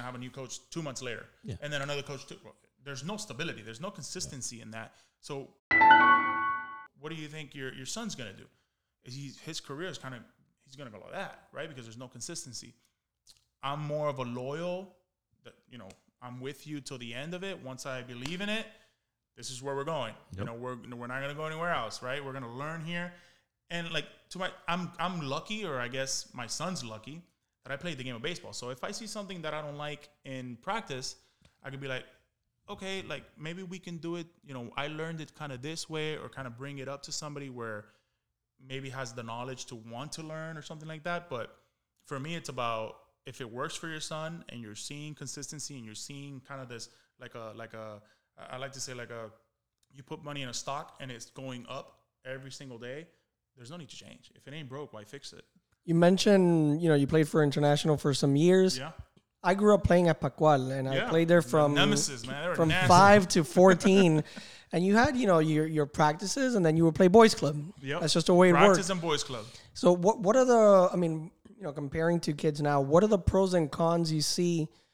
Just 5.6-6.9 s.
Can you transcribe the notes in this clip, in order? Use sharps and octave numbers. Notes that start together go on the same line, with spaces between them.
B6
A5
F#6
C#6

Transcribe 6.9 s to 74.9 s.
what do you think your, your son's going to do? Is he, his career is kind of he's going to go like that right? Because there's no consistency. I'm more of a loyal that you know i'm with you till the end of it once i believe in it this is where we're going. You know, we're we're not gonna go anywhere else, right? We're gonna learn here, and like to my, I'm I'm lucky, or I guess my son's lucky that I played the game of baseball. So if I see something that I don't like in practice, I could be like, okay, like maybe we can do it. You know, I learned it kind of this way, or kind of bring it up to somebody where maybe has the knowledge to want to learn or something like that. But for me, it's about if it works for your son and you're seeing consistency and you're seeing kind of this like a like a I like to say like a you put money in a stock and it's going up every single day. There's no need to change. If it ain't broke, why fix it? You mentioned, you know, you played for international for some years. Yeah, I grew up playing at Pascual, and I played there The from nemesis, man. From nasty. five to fourteen. and you had, you know, your your practices, and then you would play boys club. Yeah, That's just the way it Practice works. and boys club. So what what are the? I mean, you know, comparing to kids now, what are the pros and cons you see